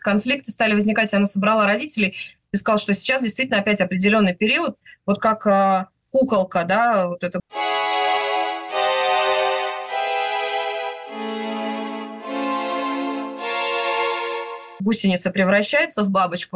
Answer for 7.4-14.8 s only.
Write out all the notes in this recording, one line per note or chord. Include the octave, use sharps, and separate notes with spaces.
E4 G#4 C#5 F#5
G4 C5 D#5 F#5 A5
G#4 B4 E5 G5
A3 C#4 E4 G#4
A3 C#4 F4 A4 C5
F4 A#4 C#5 F5 A5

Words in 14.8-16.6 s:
гусеница превращается в бабочку.